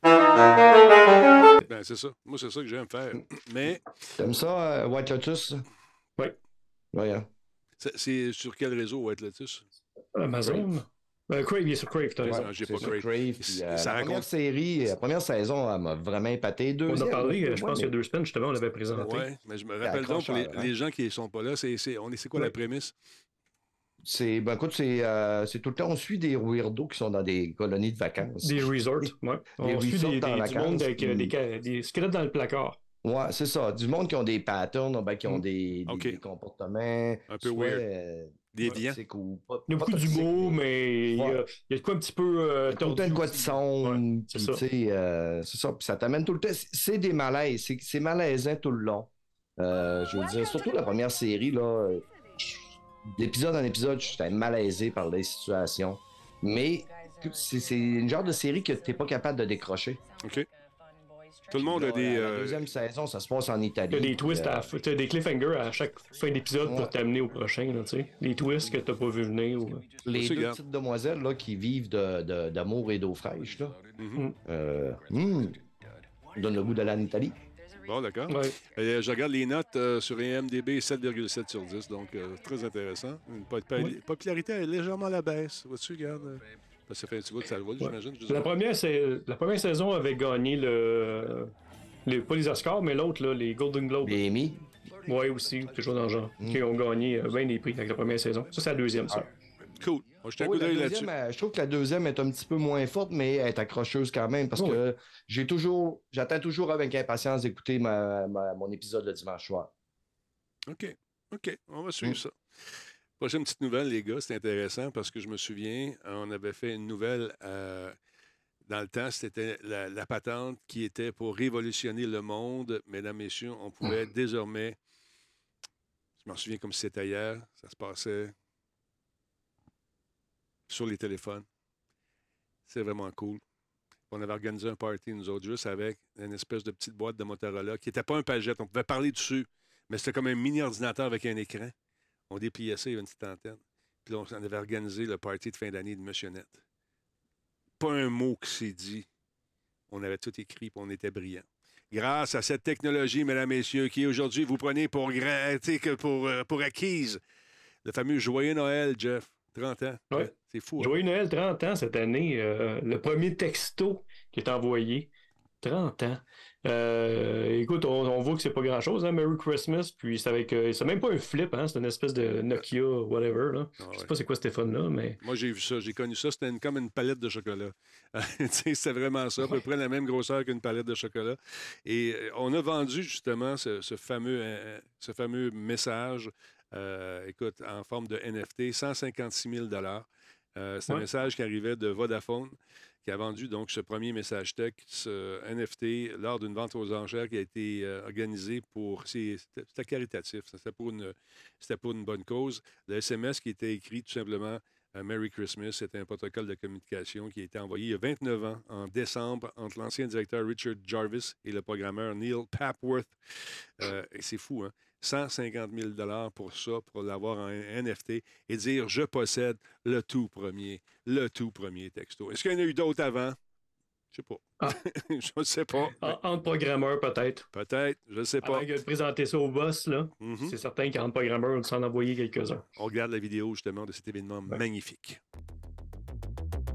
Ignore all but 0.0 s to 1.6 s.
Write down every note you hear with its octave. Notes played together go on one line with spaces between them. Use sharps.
E3
D#4
A#2
A#3
A3
G#3
G3
C#4
A4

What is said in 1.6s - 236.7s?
Ben, c'est ça. Moi, c'est ça que j'aime faire. Mais T'aimes ça, euh, White Lotus? Oui. Oui, hein? c'est- c'est sur quel réseau White Lotus? Amazon. Euh, Crave, il est sur Crave, t'as raison. Ouais, j'ai C'est pas Crave. Crave, puis, euh, Ça la raconte- première série, la première saison, elle m'a vraiment épaté. On Deuxième, en a parlé, ouais, euh, je pense, il y a mais deux semaines, justement, on l'avait présenté. Oui, mais je me rappelle donc pour les, hein. gens qui ne sont pas là, c'est c'est- on est- c'est quoi la prémisse? C'est, ben, écoute, c'est, euh, c'est tout le temps, on suit des weirdos qui sont dans des colonies de vacances. Des resorts, ouais. On suit des, dans des- la du monde vacances, avec euh, puis- des, squelettes dans le placard. Ouais, c'est ça. Du monde qui ont des patterns, ben, qui ont Mm. des, des- comportements. Un peu soit, weird. Déviant. pas- Il y a pas beaucoup d'humour, mais- il y, a, Ouais. il y a de quoi un petit peu euh, Tout le temps de quoi de Ouais, c'est ça. euh, c'est ça. Puis ça t'amène tout le temps. C'est- des malaises. C'est, malaisant tout le long. Euh, je veux dire, surtout la première série, là. euh, D'épisode en épisode, j'étais malaisé par les situations. Mais c'est, c'est une genre de série que t'es pas capable de décrocher. OK. Tout le monde a des. La, la euh, deuxième saison, ça se passe en Italie. A des twists, Euh, à, t'as des cliffhangers à chaque fin d'épisode Ouais. pour t'amener au prochain, là, tu sais. Des twists que t'as pas vu venir. Ou... Les deux regarde. petites demoiselles là, qui vivent de- de- d'amour et d'eau fraîche, là. mhm. Euh, hmm, donne le goût d'aller en Italie. Bon, d'accord. Ouais. Euh, je regarde les notes euh, sur IMDB, 7,7 sur 10, donc euh, très intéressant. Une popularité est légèrement à la baisse. Vois-tu, regarde? Euh, parce que ça fait un petit bout que ça le j'imagine. je La première, c'est- la première saison avait gagné le. Les, pas les Oscars, mais l'autre, là, les Golden Globes. Les Amy, Ouais, aussi, quelque chose dans le genre. Mm. Qui ont gagné euh, bien des prix avec la première saison. Ça, c'est la deuxième, ça. Cool. Moi, Oui, d'œil deuxième, là-dessus. euh, je trouve que la deuxième est un petit peu moins forte, mais elle est accrocheuse quand même parce Oui. que j'ai toujours, j'attends toujours avec impatience d'écouter ma- ma- mon épisode le dimanche soir. OK. OK. On va suivre Mm. ça. Prochaine petite nouvelle, les gars, c'est intéressant parce que je me souviens, on avait fait une nouvelle euh, dans le temps, c'était la, la patente qui était pour révolutionner le monde. Mesdames, messieurs, on pouvait désormais, je m'en souviens comme si c'était hier, ça se passait sur les téléphones. C'est vraiment cool. On avait organisé un party, nous autres, juste avec une espèce de petite boîte de Motorola qui n'était pas un pagette. On pouvait parler dessus, mais c'était comme un mini-ordinateur avec un écran. On dépliait ça, il y avait une petite antenne. Puis là, on avait organisé le party de fin d'année de Monsieur Net. Pas un mot qui s'est dit. On avait tout écrit, puis on était brillants. Grâce à cette technologie, mesdames, messieurs, qui aujourd'hui vous prenez pour, que pour, euh, pour acquise, le fameux Joyeux Noël, Jeff. 30 ans. Ouais. C'est fou. hein? Joyeux Noël, 30 ans cette année. euh, le premier texto qui est envoyé. 30 ans. Euh, écoute, on, on voit que c'est pas grand-chose, hein, Merry Christmas. Puis c'est avec. euh, c'est même pas un flip, hein, c'est une espèce de Nokia, whatever. Là. Ah Je sais pas c'est quoi ce téléphone-là, mais. Moi, j'ai vu ça, j'ai connu ça. C'était une- comme une palette de chocolat. C'était vraiment ça, à peu près la même grosseur qu'une palette de chocolat. Et euh, on a vendu justement ce, ce fameux, euh, ce fameux message, écoute, en forme de NFT, 156 000 euh, C'est un message qui arrivait de Vodafone, qui a vendu donc ce premier message tech, ce NFT, lors d'une vente aux enchères qui a été euh, organisée pour. C'était caritatif, c'était pour, une, c'était pour une bonne cause. Le SMS qui était écrit tout simplement euh, Merry Christmas, c'était un protocole de communication qui a été envoyé il y a 29 ans, en décembre, entre l'ancien directeur Richard Jarvis et le programmeur Neil Papworth. C'est fou, hein? 150 000 pour ça, pour l'avoir en NFT et dire je possède le tout premier, le tout premier texto. Est-ce qu'il y en a eu d'autres avant? Je sais pas. Ah. je ne sais pas. En, entre programmeurs, peut-être. Peut-être, je ne sais pas. Avant de présenter ça au boss, là, Mhm. c'est certain qu'en programmeur, on s'en envoyer quelques-uns. On regarde la vidéo justement de cet événement magnifique.